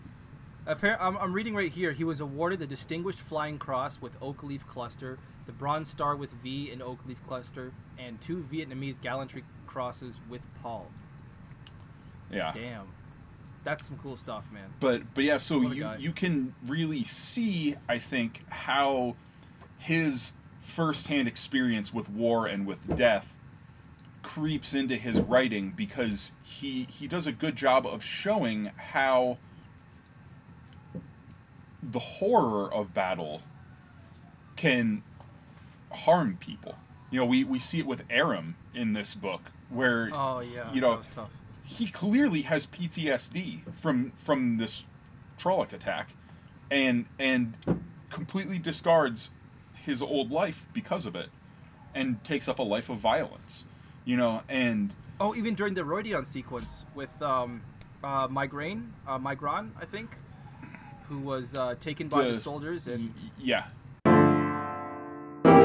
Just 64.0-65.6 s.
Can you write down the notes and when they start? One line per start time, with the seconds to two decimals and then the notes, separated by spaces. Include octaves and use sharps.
64.05 D3 F3 A3
65.45 E3 A#3 E4 G4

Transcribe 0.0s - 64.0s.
Appar- I'm, I'm reading right here. He was awarded the Distinguished Flying Cross with Oak Leaf Cluster, the Bronze Star with V in Oak Leaf Cluster, and two Vietnamese Gallantry Crosses with Palm. yeah. Damn. That's some cool stuff, man. But but yeah, so you guy. you can really see, I think, how his firsthand experience with war and with death creeps into his writing because he he does a good job of showing how the horror of battle can harm people. You know, we, we see it with Aram in this book, where Oh yeah, you know that was tough. he clearly has PTSD from from this Trolloc attack, and and completely discards his old life because of it, and takes up a life of violence. You know, and Oh, even during the Rhuidean sequence with um, uh, Migraine, uh, Migron, I think, who was uh, taken by the, The- soldiers, and yeah,